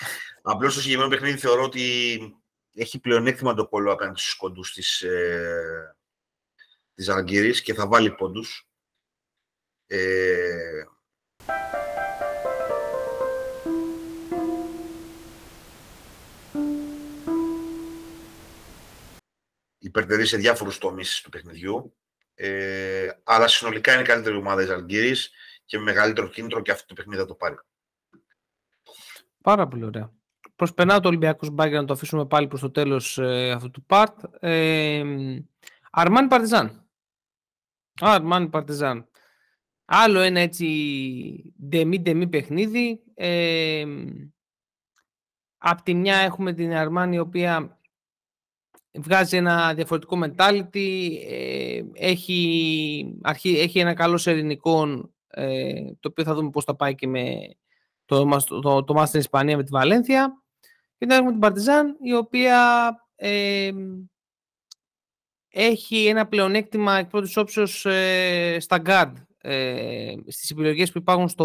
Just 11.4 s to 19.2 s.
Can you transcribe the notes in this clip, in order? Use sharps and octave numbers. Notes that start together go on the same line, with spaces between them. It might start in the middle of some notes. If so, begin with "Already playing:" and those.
E5 G5
D5 F5
E5 G5
D5 F5
C5 E5
E5
A#4 D5
C5
A#4
C5
E4
F4
E4
D4
E4